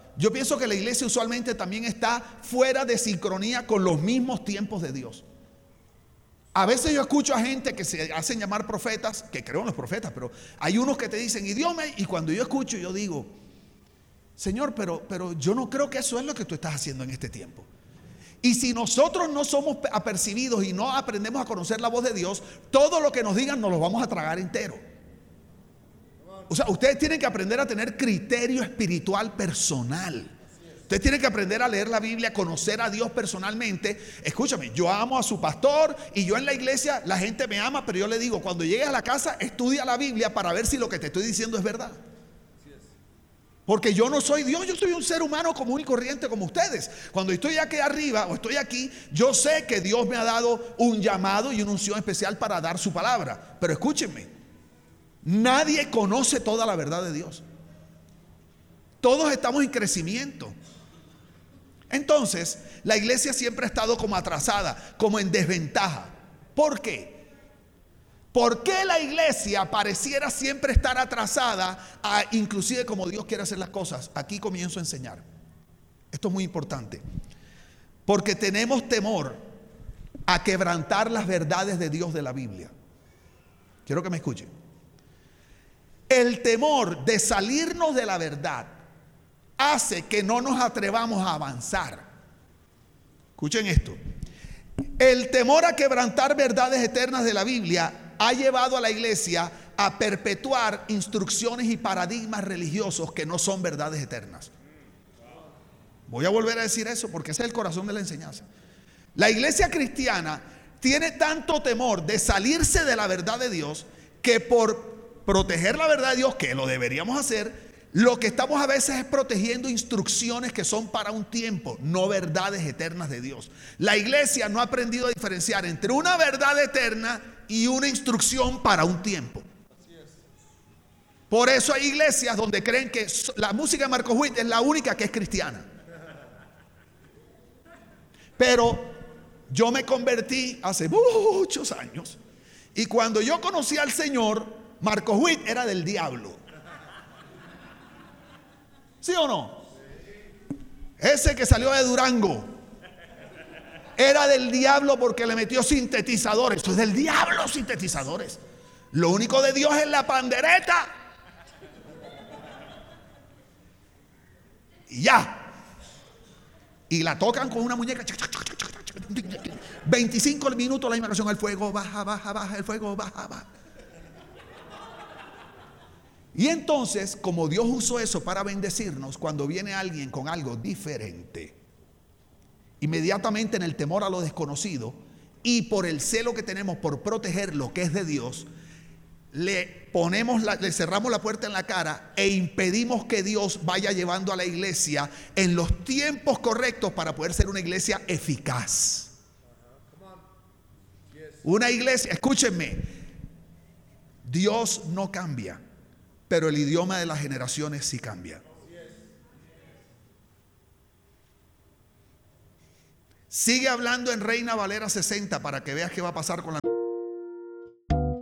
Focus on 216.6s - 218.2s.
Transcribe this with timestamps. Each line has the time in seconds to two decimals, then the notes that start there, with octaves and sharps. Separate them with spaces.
216.64 F4 A#4
217.90 D2 B3 F5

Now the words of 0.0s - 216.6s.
Yo pienso que la iglesia usualmente también está fuera de sincronía con los mismos tiempos de Dios. A veces yo escucho a gente que se hacen llamar profetas, que creo en los profetas, pero hay unos que te dicen idioma y cuando yo escucho yo digo, Señor, pero, pero yo no creo que eso es lo que tú estás haciendo en este tiempo. Y si nosotros no somos apercibidos y no aprendemos a conocer la voz de Dios, todo lo que nos digan nos lo vamos a tragar entero. O sea, ustedes tienen que aprender a tener criterio espiritual personal. Ustedes tienen que aprender a leer la Biblia, conocer a Dios personalmente. Escúchame, yo amo a su pastor y yo en la iglesia la gente me ama, pero yo le digo, cuando llegues a la casa, estudia la Biblia para ver si lo que te estoy diciendo es verdad. Porque yo no soy Dios, yo soy un ser humano común y corriente como ustedes. Cuando estoy aquí arriba o estoy aquí, yo sé que Dios me ha dado un llamado y una unción especial para dar su palabra. Pero escúchenme, nadie conoce toda la verdad de Dios. Todos estamos en crecimiento. Entonces, la iglesia siempre ha estado como atrasada, como en desventaja. ¿Por qué? ¿Por qué la iglesia pareciera siempre estar atrasada inclusive como Dios quiere hacer las cosas? Aquí comienzo a enseñar. Esto es muy importante. Porque tenemos temor a quebrantar las verdades de Dios de la Biblia. Quiero que me escuchen. El temor de salirnos de la verdad hace que no nos atrevamos a avanzar. Escuchen esto. El temor a quebrantar verdades eternas de la Biblia ha llevado a la iglesia a perpetuar instrucciones y paradigmas religiosos que no son verdades eternas. Voy a volver a decir eso porque ese es el corazón de la enseñanza. La iglesia cristiana tiene tanto temor de salirse de la verdad de Dios que por proteger la verdad de Dios, que lo deberíamos hacer, lo que estamos a veces es protegiendo instrucciones que son para un tiempo, no verdades eternas de Dios. La iglesia no ha aprendido a diferenciar entre una verdad eterna y una instrucción para un tiempo. Por eso hay iglesias donde creen que la música de Marcos Witt es la única que es cristiana. Pero yo me convertí hace muchos años y cuando yo conocí al Señor, Marcos Witt era del diablo. ¿Sí o no? Ese que salió de Durango era del diablo porque le metió sintetizadores. Esto es del diablo sintetizadores. Lo único de Dios es la pandereta. Y ya. Y la tocan con una muñeca. 25 minutos la inmersión. El fuego baja, baja, baja. El fuego baja, baja. Y entonces, como Dios usó eso para bendecirnos, cuando viene alguien con algo diferente, inmediatamente en el temor a lo desconocido y por el celo que tenemos por proteger lo que es de Dios, le ponemos le cerramos la puerta en la cara e impedimos que Dios vaya llevando a la iglesia en los tiempos correctos para poder ser una iglesia eficaz. Una iglesia, escúchenme, Dios no cambia, pero el idioma de las generaciones sí cambia. Sigue hablando en Reina Valera 60 para que veas qué va a pasar con la